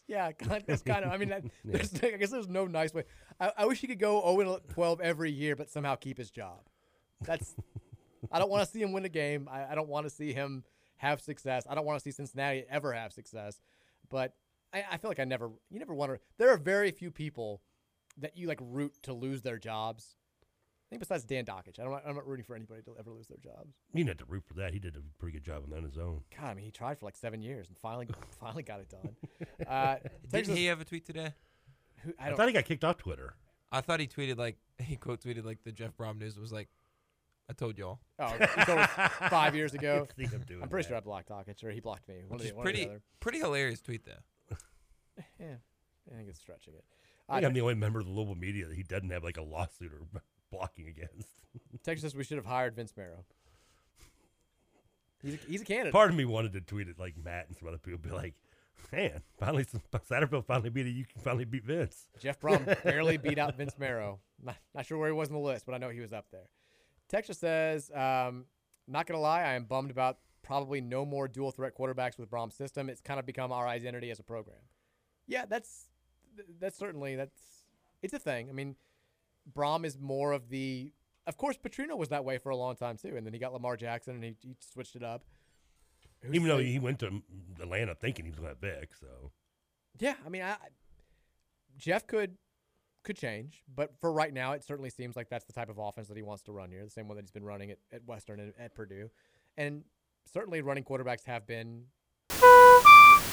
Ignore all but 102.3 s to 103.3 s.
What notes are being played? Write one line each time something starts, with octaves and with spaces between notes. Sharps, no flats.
B4
D6